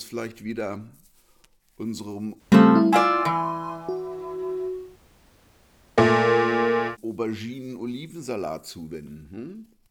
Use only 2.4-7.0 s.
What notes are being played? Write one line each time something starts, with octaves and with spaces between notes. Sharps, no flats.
C#3 F3 G3 A3 C4 A4
E4
E4 F4 D5 G#5 C6
E3
F#4
A#2 A3 A#3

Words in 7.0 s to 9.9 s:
Auberginen-Olivensalat zuwenden. Hm?